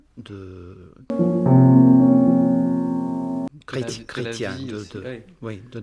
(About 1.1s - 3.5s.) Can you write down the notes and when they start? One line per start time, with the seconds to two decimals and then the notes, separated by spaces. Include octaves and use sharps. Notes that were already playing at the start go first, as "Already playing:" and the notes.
Already playing: A#3 C#4
1.19 F3
1.46 C3
1.73 A#3
2.00 C#4
2.26 F3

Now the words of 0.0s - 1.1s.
de